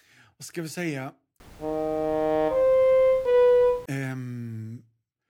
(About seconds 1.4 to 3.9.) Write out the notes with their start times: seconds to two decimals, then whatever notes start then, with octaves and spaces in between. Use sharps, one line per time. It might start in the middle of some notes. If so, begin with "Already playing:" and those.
1.62 D#3
2.51 C5
3.26 B4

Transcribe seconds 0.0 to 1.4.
vad ska vi säga,